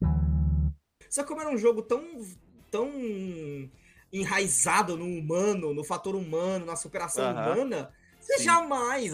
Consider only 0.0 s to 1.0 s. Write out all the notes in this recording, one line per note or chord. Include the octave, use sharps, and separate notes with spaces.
D2 E3 F#3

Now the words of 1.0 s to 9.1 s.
Só que como era um jogo tão. tão enraizado no humano, no fator humano, na superação humana, você Sim. jamais